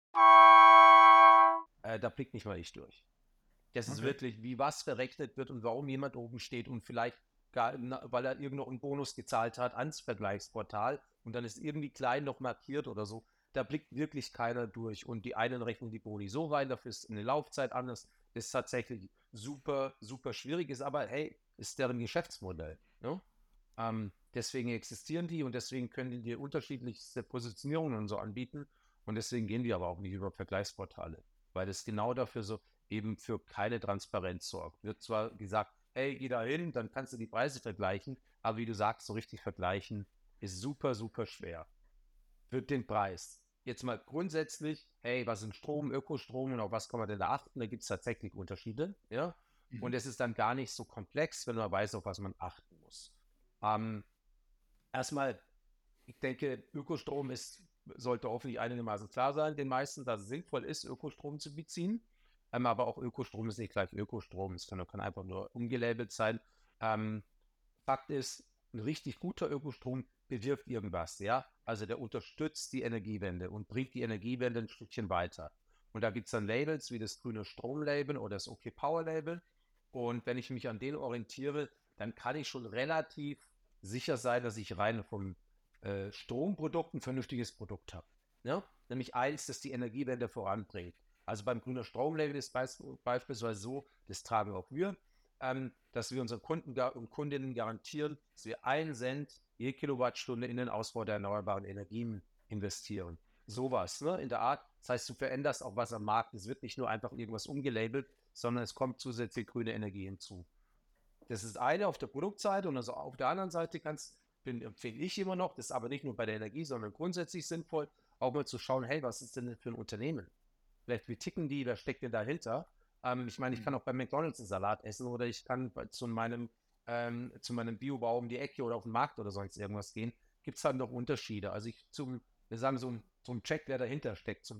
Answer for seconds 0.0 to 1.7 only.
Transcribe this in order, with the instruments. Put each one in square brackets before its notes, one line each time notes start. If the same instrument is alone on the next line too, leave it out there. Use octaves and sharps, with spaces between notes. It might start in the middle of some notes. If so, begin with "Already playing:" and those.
[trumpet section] E4 E5 G5 B5 C#6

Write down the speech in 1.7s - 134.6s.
äh, da blickt nicht mal ich durch. Das ist okay. wirklich, wie was verrechnet wird und warum jemand oben steht und vielleicht weil er irgendeinen Bonus gezahlt hat ans Vergleichsportal und dann ist irgendwie klein noch markiert oder so da blickt wirklich keiner durch. Und die einen rechnen die Boni so rein, dafür ist eine Laufzeit anders. Ist tatsächlich super, super schwierig, ist aber, hey, ist deren Geschäftsmodell. Ne? Ähm, deswegen existieren die und deswegen können die unterschiedlichste Positionierungen und so anbieten. Und deswegen gehen die aber auch nicht über Vergleichsportale, weil das genau dafür so eben für keine Transparenz sorgt. Wird zwar gesagt, hey, geh da hin, dann kannst du die Preise vergleichen, aber wie du sagst, so richtig vergleichen ist super, super schwer. Für den Preis jetzt mal grundsätzlich, hey, was sind Strom, Ökostrom und auf was kann man denn da achten? Da gibt es tatsächlich Unterschiede, ja. Mhm. Und es ist dann gar nicht so komplex, wenn man weiß, auf was man achten muss. Ähm, erstmal, ich denke, Ökostrom ist, sollte hoffentlich einigermaßen klar sein, den meisten, dass es sinnvoll ist, Ökostrom zu beziehen. Ähm, aber auch Ökostrom ist nicht gleich Ökostrom, es kann, kann einfach nur umgelabelt sein. Ähm, Fakt ist, ein richtig guter Ökostrom bewirkt irgendwas, ja. Also der unterstützt die Energiewende und bringt die Energiewende ein Stückchen weiter. Und da gibt es dann Labels wie das grüne Stromlabel oder das OK Power Label. Und wenn ich mich an denen orientiere, dann kann ich schon relativ sicher sein, dass ich rein vom äh, Stromprodukt ein vernünftiges Produkt habe. Ja? Nämlich eins, das die Energiewende voranbringt. Also beim grünen Stromlabel ist beisp beispielsweise so, das tragen auch wir, ähm, dass wir unseren Kunden und Kundinnen garantieren, dass wir einen Cent je Kilowattstunde in den Ausbau der erneuerbaren Energien investieren. sowas ne, in der Art. Das heißt, du veränderst auch was am Markt. Es wird nicht nur einfach irgendwas umgelabelt, sondern es kommt zusätzlich grüne Energie hinzu. Das ist eine auf der Produktseite und also auf der anderen Seite kannst, bin, empfehle ich immer noch, das ist aber nicht nur bei der Energie, sondern grundsätzlich sinnvoll, auch mal zu schauen, hey, was ist denn für ein Unternehmen? Vielleicht wie ticken die, wer steckt denn dahinter? Ähm, ich meine, ich kann mhm. auch bei McDonalds einen Salat essen oder ich kann zu meinem, ähm, zu meinem Biobau um die Ecke oder auf den Markt oder sonst irgendwas gehen. Gibt es halt noch Unterschiede. Also ich zum, wir sagen so ein, so ein Check, wer dahinter steckt, so ein